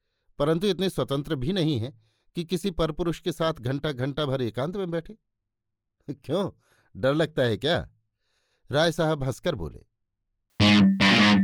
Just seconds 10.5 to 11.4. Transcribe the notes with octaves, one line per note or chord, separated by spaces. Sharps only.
G#2
G2
A#2
G#2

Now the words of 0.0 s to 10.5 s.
परंतु इतने स्वतंत्र भी नहीं है कि किसी परपुरुष के साथ घंटा घंटा भर एकांत में बैठे? क्यों? डर लगता है क्या? राय साहब हंसकर बोले,